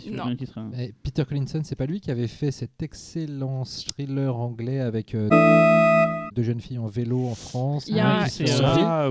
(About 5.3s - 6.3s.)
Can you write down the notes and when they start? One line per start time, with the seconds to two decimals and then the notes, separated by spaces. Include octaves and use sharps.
5.31 E3 A3 D4 E5 D#6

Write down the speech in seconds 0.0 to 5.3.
sur Non. le titre. hein. Et Peter Collinson, c'est pas lui qui avait fait cet excellent thriller anglais avec euh,